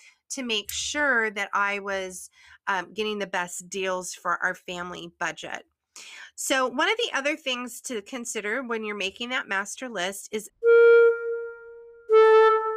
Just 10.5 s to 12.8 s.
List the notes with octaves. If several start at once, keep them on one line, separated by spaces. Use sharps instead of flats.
A#4
A4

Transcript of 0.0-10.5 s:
to make sure that I was um, getting the best deals for our family budget. So, one of the other things to consider when you're making that master list is